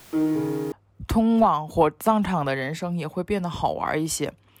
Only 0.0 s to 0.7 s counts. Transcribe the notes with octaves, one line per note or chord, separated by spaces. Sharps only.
D#3
C#3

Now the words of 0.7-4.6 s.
通往火葬场的人生也会变得好玩一些。